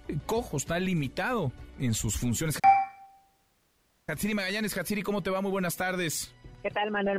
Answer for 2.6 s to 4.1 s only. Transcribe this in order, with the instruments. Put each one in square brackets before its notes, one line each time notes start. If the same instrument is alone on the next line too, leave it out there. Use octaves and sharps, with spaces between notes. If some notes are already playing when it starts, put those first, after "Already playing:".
[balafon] G5